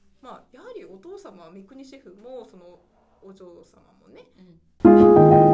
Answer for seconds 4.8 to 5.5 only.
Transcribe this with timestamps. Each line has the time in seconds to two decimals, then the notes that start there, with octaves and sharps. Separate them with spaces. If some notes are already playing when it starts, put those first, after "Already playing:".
4.85 G#3 F4 G#4
5.00 F4 G#4
5.16 D#3 D#5 G5
5.31 D#5 G5